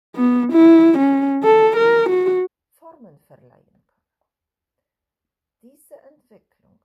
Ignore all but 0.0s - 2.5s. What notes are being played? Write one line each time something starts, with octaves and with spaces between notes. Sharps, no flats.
B3
E4
C#4
A4
A#4
F#4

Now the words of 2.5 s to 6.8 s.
Formen verleihen können. Diese Entwicklung